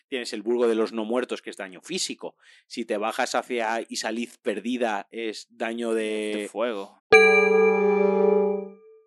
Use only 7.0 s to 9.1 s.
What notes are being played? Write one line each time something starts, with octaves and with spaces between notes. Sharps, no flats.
G3 G#4 A4 D7